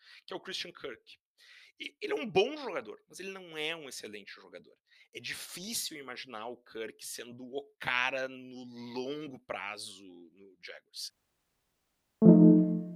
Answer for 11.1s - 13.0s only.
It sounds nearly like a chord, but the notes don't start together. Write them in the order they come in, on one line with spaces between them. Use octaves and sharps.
A3 F3 D#4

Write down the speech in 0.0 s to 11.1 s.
que é o Christian Kirk. Ele é um bom jogador, mas ele não é um excelente jogador. É difícil imaginar o Kirk sendo o cara no longo prazo no Jaguars.